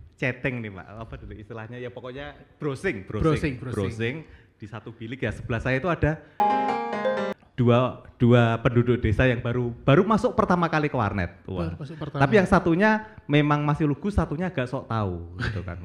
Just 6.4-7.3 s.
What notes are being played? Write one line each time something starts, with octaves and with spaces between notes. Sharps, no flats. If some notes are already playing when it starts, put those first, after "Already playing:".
Already playing: G3 G#3 A#3 G#5
C4
A#3 G5
G#3
C5
G3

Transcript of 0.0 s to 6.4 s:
chatting nih pak, apa dulu istilahnya ya pokoknya browsing, Browsing, browsing, browsing. Di satu bilik ya sebelah saya itu ada